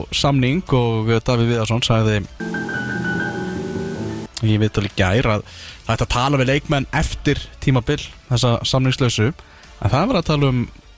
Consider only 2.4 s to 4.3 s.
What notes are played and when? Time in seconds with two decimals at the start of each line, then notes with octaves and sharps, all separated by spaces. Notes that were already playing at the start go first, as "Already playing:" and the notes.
Already playing: F3 A3 G6
2.54 C3 G6
2.69 G6
2.74 E1 F#6
2.89 G6
2.94 F3
3.04 F#6
3.15 E2
3.20 G6
3.35 F#3
3.55 D#2
3.75 D#2
3.96 A2